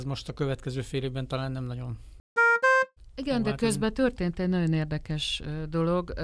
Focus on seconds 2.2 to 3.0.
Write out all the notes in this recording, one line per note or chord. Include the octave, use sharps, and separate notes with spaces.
A#4
C5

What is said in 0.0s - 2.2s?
most a következő fél évben talán nem nagyon